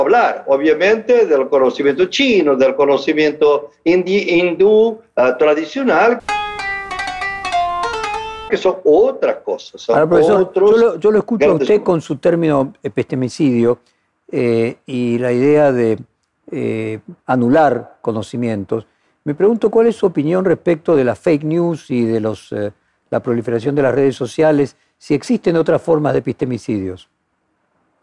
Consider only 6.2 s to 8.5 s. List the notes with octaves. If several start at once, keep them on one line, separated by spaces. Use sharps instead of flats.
G#4
G4
F#4
G4
F#4
G4
F#4
F4
A#4
A4
G#4
A4